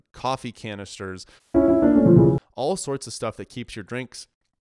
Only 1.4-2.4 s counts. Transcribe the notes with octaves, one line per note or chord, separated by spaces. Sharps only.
C#4 E4
C#4 E4
A#3 D4
A3 C#4
D3 F3
C#3 E3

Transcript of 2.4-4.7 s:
all sorts of stuff that keeps your drinks